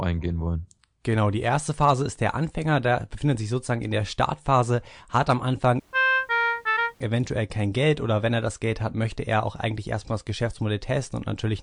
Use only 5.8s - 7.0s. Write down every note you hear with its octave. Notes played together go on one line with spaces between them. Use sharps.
C5
A#4
A4
A#4